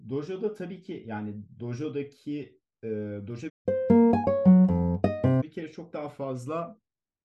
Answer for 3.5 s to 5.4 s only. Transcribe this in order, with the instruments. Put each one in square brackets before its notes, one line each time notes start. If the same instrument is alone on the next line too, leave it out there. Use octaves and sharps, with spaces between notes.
[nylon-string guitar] C5
A#3
G#5
C#5
F#3
F2
D#5
C3